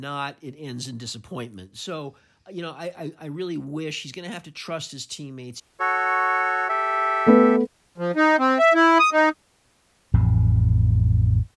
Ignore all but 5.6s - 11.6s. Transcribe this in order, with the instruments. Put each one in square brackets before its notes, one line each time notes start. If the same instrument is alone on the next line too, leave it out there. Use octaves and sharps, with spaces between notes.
[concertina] F#4 A4 C#5
G4 A4 E5
[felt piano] A3 B3 B4
[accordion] F3
D#4
C4
E5
E4
D#6
D#4
[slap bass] A1 F2 A2 C3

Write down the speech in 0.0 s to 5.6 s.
not, it ends in disappointment. So you know, I, I, I really wish he's going to have to trust his teammates.